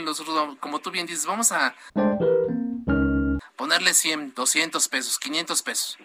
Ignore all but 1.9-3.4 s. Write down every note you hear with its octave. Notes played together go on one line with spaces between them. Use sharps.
G#3 A3 D4 C5 D5 G5
E3 G4 A#4 B4
A#3 C4
C#2 D#3 C#4 F6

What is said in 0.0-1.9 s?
nosotros, como tú bien dices, vamos a